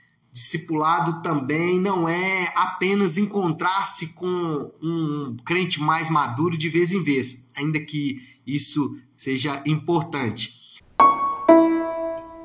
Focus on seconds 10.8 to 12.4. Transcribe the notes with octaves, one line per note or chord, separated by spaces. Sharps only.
C#6
E4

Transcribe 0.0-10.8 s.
Discipulado também não é apenas encontrar-se com um crente mais maduro de vez em vez, ainda que isso seja importante.